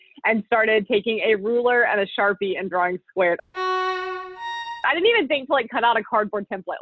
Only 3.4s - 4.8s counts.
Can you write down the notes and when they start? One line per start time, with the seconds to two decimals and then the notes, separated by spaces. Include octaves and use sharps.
3.55 F#4
4.38 A#5